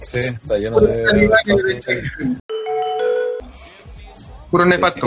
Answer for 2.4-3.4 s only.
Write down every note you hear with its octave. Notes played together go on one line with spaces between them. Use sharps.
A4
F#5
A4
B4
B4